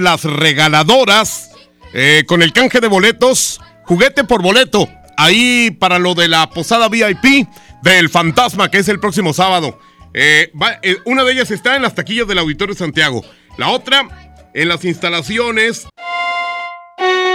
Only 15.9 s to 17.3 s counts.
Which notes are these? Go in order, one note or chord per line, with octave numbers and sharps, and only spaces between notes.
F5 C6
F#4 F#5